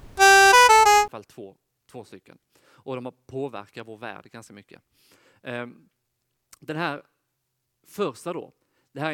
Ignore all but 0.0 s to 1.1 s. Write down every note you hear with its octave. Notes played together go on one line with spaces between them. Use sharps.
G4
B4
A4
G#4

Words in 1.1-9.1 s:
fall två, två stycken. Och de påverkar vår värld ganska mycket. Eh, den här första då, det här är